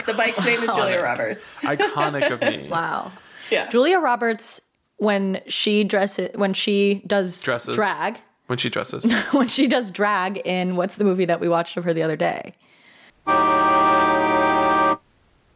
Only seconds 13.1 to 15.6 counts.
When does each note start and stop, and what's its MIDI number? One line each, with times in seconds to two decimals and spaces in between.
13.27 14.92 45
13.27 14.92 54
13.27 14.92 63
13.27 14.92 67
13.27 14.92 79
13.27 14.92 86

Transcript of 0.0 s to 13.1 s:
The bike's name is Julia Roberts. Iconic of me. Wow. Yeah. Julia Roberts, when she dresses, when she does Dresses. drag, When she dresses. when she does drag in what's the movie that we watched of her the other day,